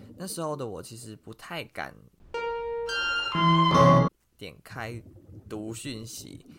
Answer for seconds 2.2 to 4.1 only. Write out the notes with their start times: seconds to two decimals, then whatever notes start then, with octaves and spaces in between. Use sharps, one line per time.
2.34 A#4
2.89 F6 G6
3.35 E3 C6
3.71 B1 F#2 C3 E3 C#4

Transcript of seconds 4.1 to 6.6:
点开读讯息，